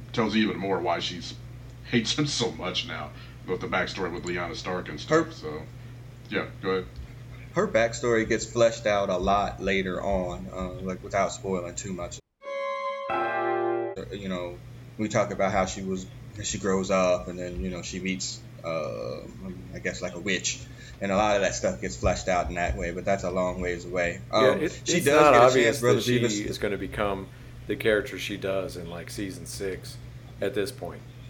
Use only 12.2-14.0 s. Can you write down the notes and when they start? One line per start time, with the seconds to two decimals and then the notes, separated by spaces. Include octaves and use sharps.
12.43 C#5 C6
13.10 A#2 F4 G4 E5 G5 G#5